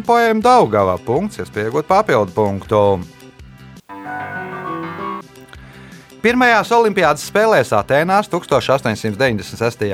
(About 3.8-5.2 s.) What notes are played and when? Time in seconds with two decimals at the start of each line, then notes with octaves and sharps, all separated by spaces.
3.89 G2
4.05 G1 F#5
4.20 G1
4.35 F#3
4.52 G1 D6
4.64 E3 C#6
4.83 F#2 D6
4.98 G3 C#6